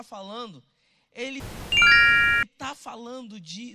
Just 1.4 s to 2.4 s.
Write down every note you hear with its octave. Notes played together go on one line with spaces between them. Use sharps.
F6 G#6 A#6 D7 F7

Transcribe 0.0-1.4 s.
falando, ele